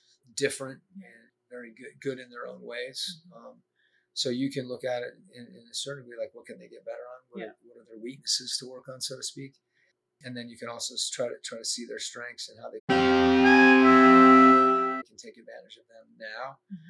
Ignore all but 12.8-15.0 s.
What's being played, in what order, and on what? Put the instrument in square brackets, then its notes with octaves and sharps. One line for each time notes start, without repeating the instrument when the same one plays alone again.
[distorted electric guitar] C4 F5 [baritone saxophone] G4
[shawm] G#5
E5